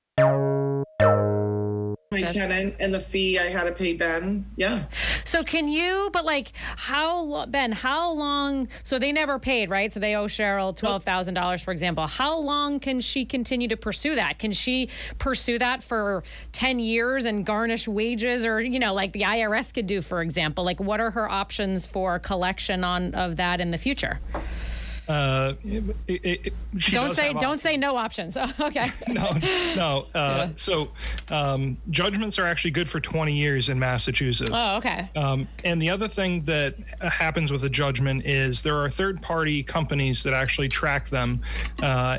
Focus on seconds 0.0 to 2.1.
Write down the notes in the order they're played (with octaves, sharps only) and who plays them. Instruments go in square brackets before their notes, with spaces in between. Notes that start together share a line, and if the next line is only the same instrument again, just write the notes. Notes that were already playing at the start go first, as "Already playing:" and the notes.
[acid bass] C#3 [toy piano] D#5
[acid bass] G#2 [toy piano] A#4 C#5 D#5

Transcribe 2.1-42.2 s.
my tenant and the fee I had to pay Ben. Yeah. So can you? But like, how Ben? How long? So they never paid, right? So they owe Cheryl twelve thousand dollars, for example. How long can she continue to pursue that? Can she pursue that for ten years and garnish wages, or you know, like the IRS could do, for example? Like, what are her options for collection on of that in the future? Uh, it, it, don't say don't say no options. okay. no, no. Uh, yeah. So um, judgments are actually good for 20 years in Massachusetts. Oh, okay. Um, and the other thing that happens with a judgment is there are third-party companies that actually track them uh,